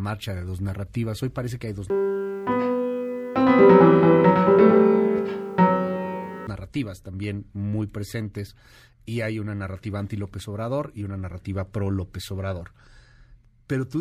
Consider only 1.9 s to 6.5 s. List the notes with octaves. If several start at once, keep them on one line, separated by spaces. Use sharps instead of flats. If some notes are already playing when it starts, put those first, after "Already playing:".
Already playing: G3
B3
C4
B3
G3
F#3
E3
E3
F#3
F#3
G3
A3
G3
F#3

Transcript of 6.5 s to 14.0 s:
narrativas también muy presentes y hay una narrativa anti López Obrador y una narrativa pro López Obrador. Pero tú